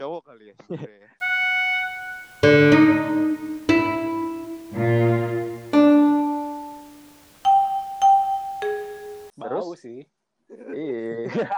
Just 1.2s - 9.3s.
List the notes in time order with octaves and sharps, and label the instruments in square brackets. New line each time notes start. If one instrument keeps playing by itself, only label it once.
[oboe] F#5
[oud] D3
D#4
E4
[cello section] A#2 F4
[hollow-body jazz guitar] D4
[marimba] G5
G5
G#4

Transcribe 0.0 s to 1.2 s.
cowok kali ya sebenarnya.